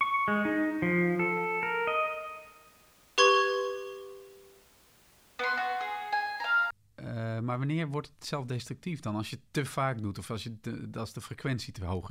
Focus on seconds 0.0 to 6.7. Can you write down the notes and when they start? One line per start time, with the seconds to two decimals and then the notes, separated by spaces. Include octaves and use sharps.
0.01 C#6
0.28 G#3
0.45 D#4
0.82 F3
1.19 A4
1.63 A#4
1.87 D#5
3.18 G4 B4 C6 C#6 G#6 G7
5.39 B3 C6
5.57 F#4
5.81 G#4
6.13 G#5
6.40 F5 A#5